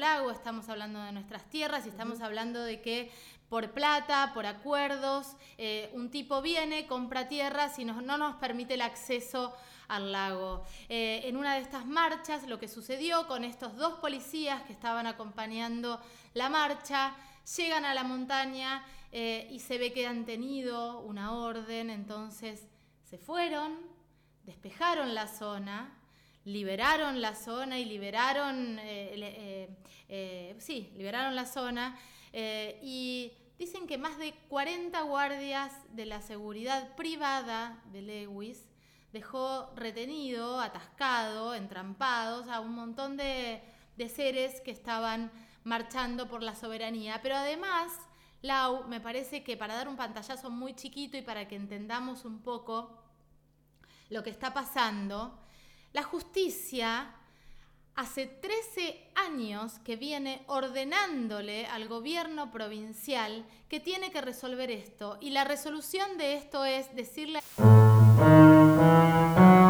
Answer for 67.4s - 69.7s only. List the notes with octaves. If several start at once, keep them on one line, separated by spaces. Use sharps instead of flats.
A2
D#3
E3
F#3